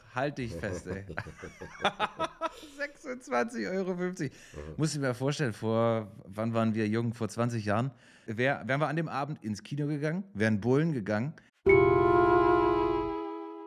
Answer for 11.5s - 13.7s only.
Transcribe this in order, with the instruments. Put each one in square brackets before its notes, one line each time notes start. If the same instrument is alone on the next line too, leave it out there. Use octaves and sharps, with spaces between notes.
[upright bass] F1 A#1 [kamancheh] E4 G#4 [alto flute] F4 [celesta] G4 C#7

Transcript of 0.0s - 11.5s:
halt dich fest, ey. 26,50 Euro. Muss ich mir vorstellen, vor, wann waren wir jung? Vor 20 Jahren. Wär, wären wir an dem Abend ins Kino gegangen, wären Bullen gegangen,